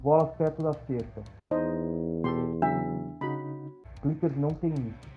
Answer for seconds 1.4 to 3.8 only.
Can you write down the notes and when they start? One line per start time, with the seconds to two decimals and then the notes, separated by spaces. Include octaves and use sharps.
1.51 E2 D#4 C5 D#5
2.24 B2 G4 A4 C6
2.62 C#3 F#3 D4 E5
3.21 C#3 D#4 F#4 B5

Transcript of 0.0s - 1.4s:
bolas perto da cesta.